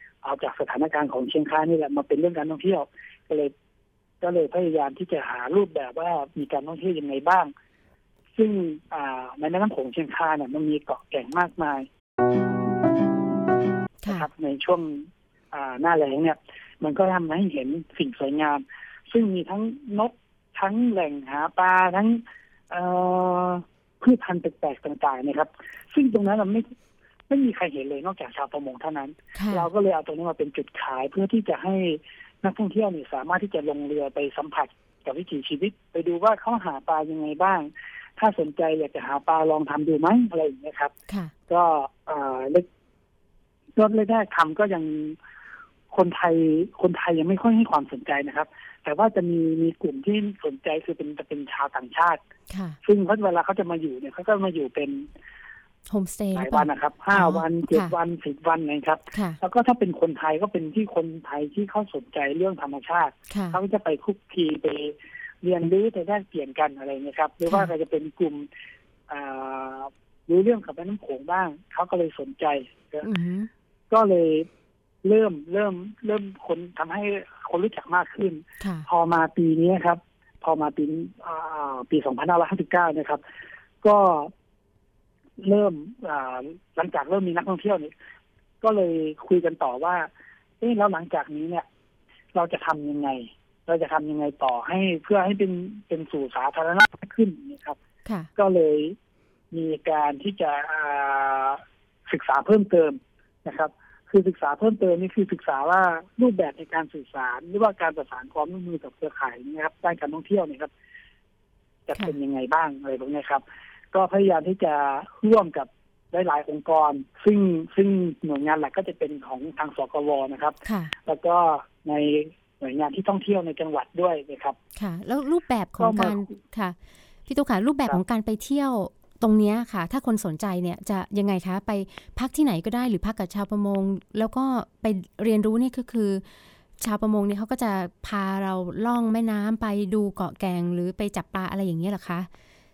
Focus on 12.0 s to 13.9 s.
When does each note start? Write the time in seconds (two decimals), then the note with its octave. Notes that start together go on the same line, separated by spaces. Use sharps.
12.18 B2 F#4
12.35 G3
12.51 B2
12.67 G3
12.83 C#3 E4
12.99 G3
13.16 C#3
13.32 G3
13.48 B2 F#4
13.64 G3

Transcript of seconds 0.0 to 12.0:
เอาจากสถานการณ์ของเชียงคานนี่แหละมาเป็นเรื่องการท่องเที่ยวก็เลยก็เลยพยายามที่จะหารูปแบบว่ามีการท่องเที่ยวยังไงบ้างซึ่งอ่าในแม่น้ำโขงเชียงคานเนี่ยมันมีเกาะแก่งมากมาย